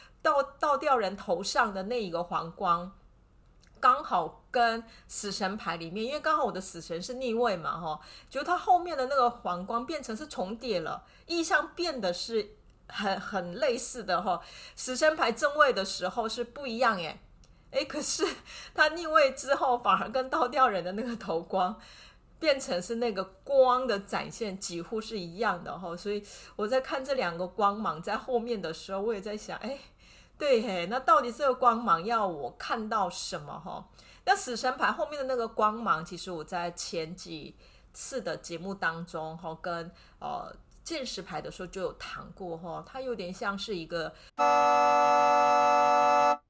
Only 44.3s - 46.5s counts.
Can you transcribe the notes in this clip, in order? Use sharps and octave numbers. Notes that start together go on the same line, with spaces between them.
B3 D4 E6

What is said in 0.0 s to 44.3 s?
倒倒吊人头上的那一个皇冠，刚好跟死神牌里面，因为刚好我的死神是逆位嘛，哈，就它后面的那个皇冠变成是重叠了，意象变得是很很类似的哈。死神牌正位的时候是不一样耶，诶，可是它逆位之后，反而跟倒吊人的那个头光变成是那个光的展现，几乎是一样的哈。所以我在看这两个光芒在后面的时候，我也在想，诶。对嘿，那到底这个光芒要我看到什么哈？那死神牌后面的那个光芒，其实我在前几次的节目当中哈，跟呃剑士牌的时候就有谈过哈，它有点像是一个